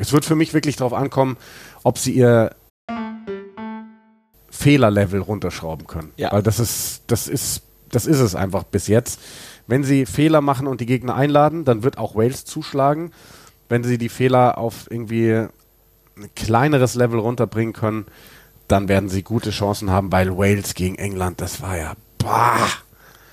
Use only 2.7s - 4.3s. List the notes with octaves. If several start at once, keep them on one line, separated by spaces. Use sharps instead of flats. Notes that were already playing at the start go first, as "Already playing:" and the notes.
A#3
A3
G3
A3